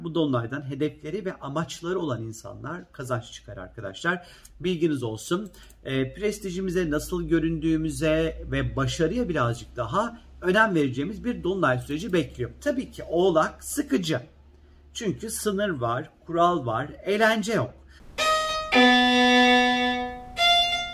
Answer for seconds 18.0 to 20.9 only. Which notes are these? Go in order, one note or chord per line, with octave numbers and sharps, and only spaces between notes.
D#5
B3
F5